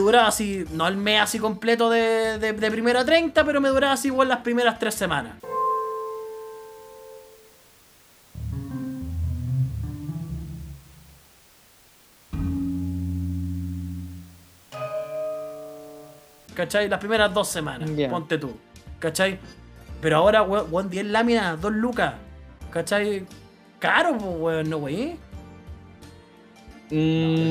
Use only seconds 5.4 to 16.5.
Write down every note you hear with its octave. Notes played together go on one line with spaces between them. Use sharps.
A4 C5
D1
C#3
C4
E2
B2
C3
D1
D3
E3
C#2
F2 C#4
D3 D#5